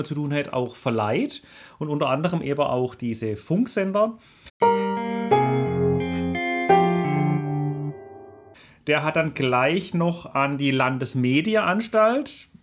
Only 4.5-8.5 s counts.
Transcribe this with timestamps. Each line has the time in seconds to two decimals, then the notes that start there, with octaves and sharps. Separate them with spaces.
4.62 G3 A#4 A#5
4.97 A#3
5.31 C3 G#4 G#5
5.66 F2
6.00 C4
6.35 F4
6.69 F3 G4 G5
7.04 D3